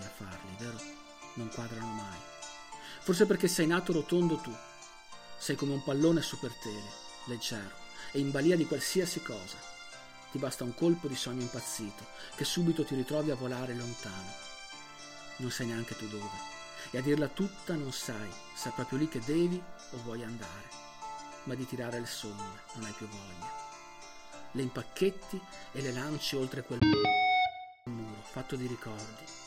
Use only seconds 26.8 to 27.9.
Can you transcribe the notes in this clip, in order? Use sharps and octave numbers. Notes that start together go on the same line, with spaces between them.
D#4
G#4
F#5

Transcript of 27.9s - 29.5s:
muro, fatto di ricordi,